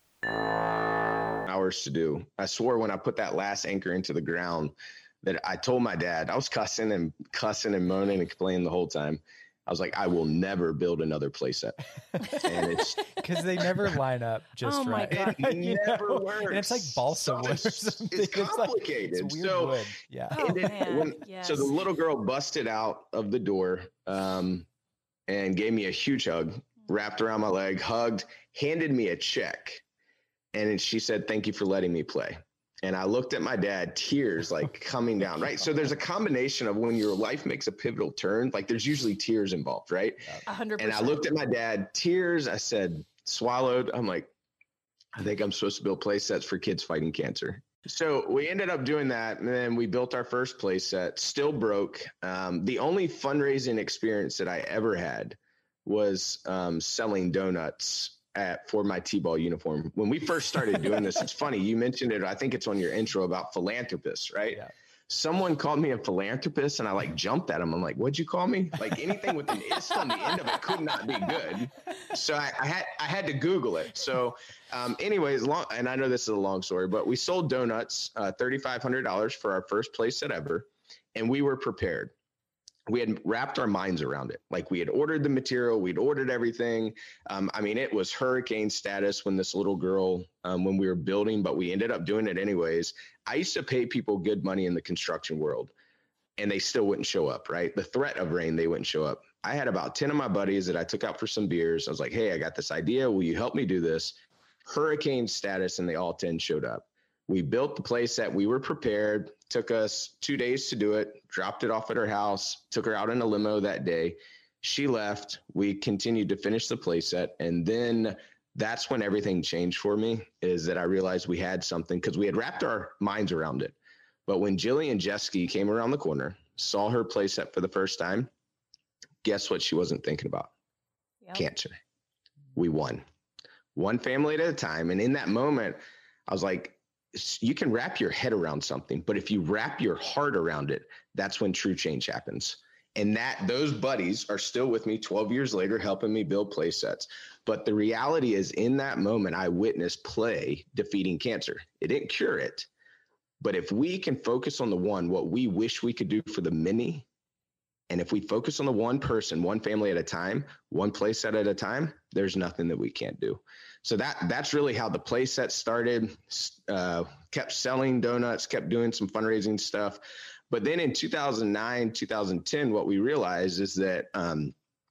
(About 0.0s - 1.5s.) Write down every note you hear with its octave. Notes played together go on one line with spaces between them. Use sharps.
A1 A6